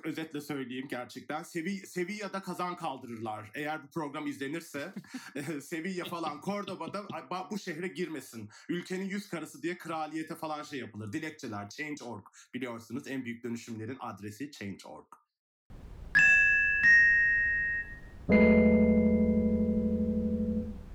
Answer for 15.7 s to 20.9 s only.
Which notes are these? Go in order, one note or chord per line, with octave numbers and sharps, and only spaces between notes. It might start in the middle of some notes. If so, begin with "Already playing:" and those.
G#6 A6 E7
A#6
E2 F#3 G#3 A3 B4 C7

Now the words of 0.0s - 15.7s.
Özetle söyleyeyim gerçekten. Sevi Sevilla'da kazan kaldırırlar. Eğer bu program izlenirse e, Sevilla falan Cordoba'da bu şehre girmesin. Ülkenin yüz karası diye kraliyete falan şey yapılır. Dilekçeler Change.org biliyorsunuz en büyük dönüşümlerin adresi Change.org.